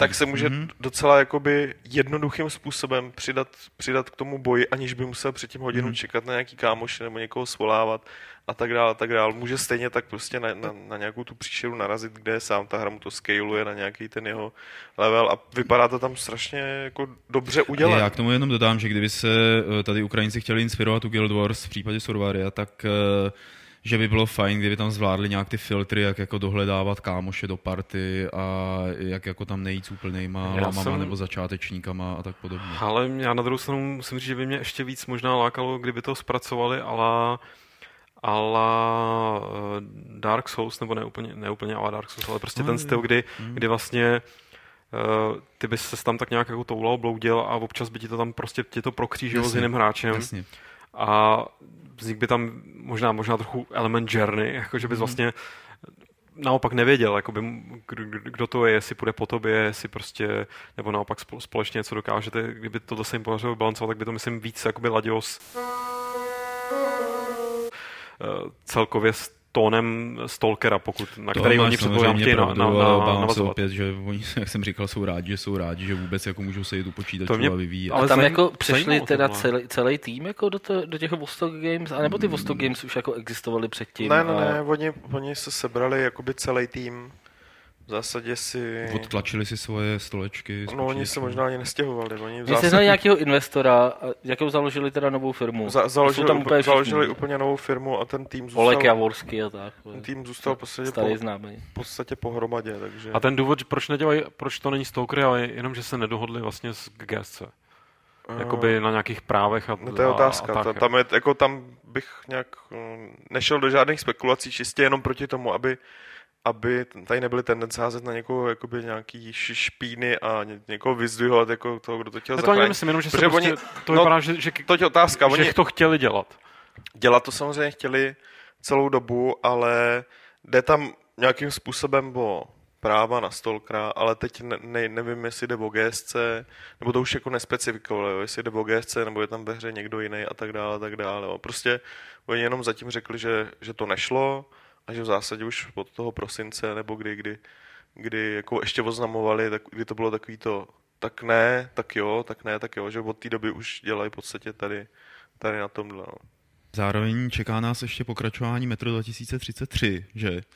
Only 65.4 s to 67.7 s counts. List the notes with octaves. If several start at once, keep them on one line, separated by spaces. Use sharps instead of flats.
B3
B3
C#4
B3
A#3
B3
A#3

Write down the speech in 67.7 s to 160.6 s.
uh, celkově s tónem Stalkera, pokud, na To který máš oni předpokládám chtějí na, na, na, navazovat. opět, že oni, jak jsem říkal, jsou rádi, že jsou rádi, že vůbec jako můžou sejít u počítačů To mě- a vyvíjet. ale Ale tam zajím- jako přešli teda celý, celý tým jako do, to, do těch Vostok Games, anebo ty Vostok Games už jako existovaly předtím? Ne, ne, a- ne, oni, oni se sebrali jakoby celý tým. V zásadě si... Odtlačili si svoje stolečky. No, oni se možná ani nestěhovali. Oni v zásadě sehnali nějakého investora, a jakou založili teda novou firmu. za, založili, tam úplně všichni. založili úplně novou firmu a ten tým zůstal, Olek Javorsky a tak. ten tým zůstal v podstatě, Starý po, známý. v podstatě pohromadě, takže... A ten důvod, proč nedělají, proč to není Stalker, ale jenom, že se nedohodli vlastně s GSC. Jakoby na nějakých právech a, No to je otázka. A, ta, tak, tam, je, jako, tam bych nějak mm, nešel do žádných spekulací, čistě jenom proti tomu, aby, aby tady nebyly tendence házet na někoho jakoby nějaký špíny a ně, někoho vyzdvihovat jako toho, kdo to chtěl Ne, to ani zachránit. nemyslím, jenom, že se prostě, oni- to no, vypadá, že, že, To je otázka. že Oni to chtěli dělat. dělat to samozřejmě chtěli celou dobu, ale jde tam nějakým způsobem o práva na Stalkera, ale teď ne, ne, nevím, jestli jde o GSC, nebo to už jako nespecifikovali, jestli jde o GSC, nebo je tam ve hře někdo jiný a tak dále, a tak dále. Prostě oni jenom zatím řekli, že, že to nešlo a že v zásadě už od toho prosince, nebo kdy, kdy, kdy jako ještě oznamovali, tak, kdy to bylo takový to, tak ne, tak jo, tak ne, tak jo, že od té doby už dělají v podstatě tady, tady na tomhle. No. Zároveň čeká nás ještě pokračování Metro 2033, že?